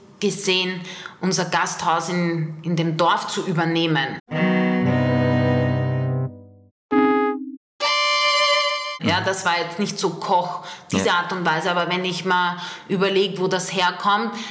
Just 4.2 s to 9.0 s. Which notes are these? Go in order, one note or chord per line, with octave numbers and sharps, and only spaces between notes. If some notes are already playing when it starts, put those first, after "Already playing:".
D#3 F#3 B3
G2 C3 D#4
C4 C#4 D#4 G#4
D5 C6